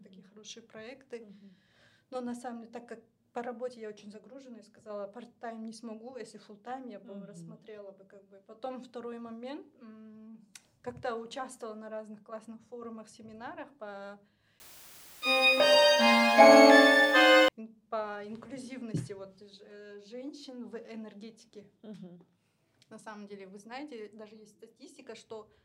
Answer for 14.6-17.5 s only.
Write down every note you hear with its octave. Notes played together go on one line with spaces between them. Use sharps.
C4 D#6
D5 A#5 G6
A#3 G#5 C6
C#4 D4 A4 C#5 E5 G#5 C#7
A6
D#4 C5 F#5 D#6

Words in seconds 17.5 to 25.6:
по инклюзивности вот, э, женщин в энергетике. Мгм. На самом деле, вы знаете, даже есть статистика, что